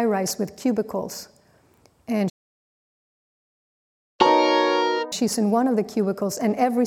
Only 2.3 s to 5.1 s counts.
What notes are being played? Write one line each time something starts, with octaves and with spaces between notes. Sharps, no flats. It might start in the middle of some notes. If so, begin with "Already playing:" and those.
B3 D#4 F#4 A#4 C#5 A5 A#5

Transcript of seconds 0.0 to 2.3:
rise with cubicles. And